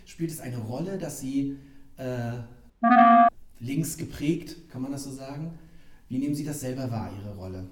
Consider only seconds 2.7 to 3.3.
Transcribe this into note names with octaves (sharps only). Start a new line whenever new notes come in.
A#3
B3
A#3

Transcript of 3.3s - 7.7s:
links geprägt, kann man das so sagen? Wie nehmen Sie das selber wahr, Ihre Rolle?